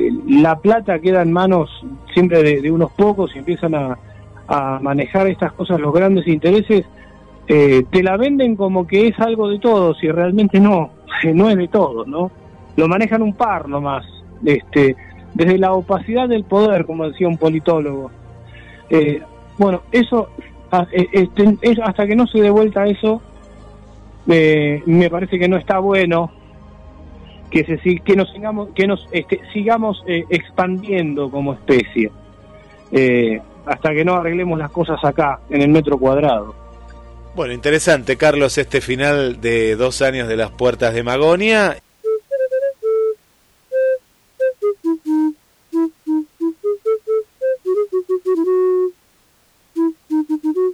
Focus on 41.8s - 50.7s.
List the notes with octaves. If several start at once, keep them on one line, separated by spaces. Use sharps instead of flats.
A4
C#5
C5
C5
C#5
A4
C5
C5
G#4
E4
D#4
E4
D#4
E4
G#4
A4
A4
C5
F#4
G#4
F#4
F#4
F#4
E4
F#4
E4
D#4
D#4
D#4
F#4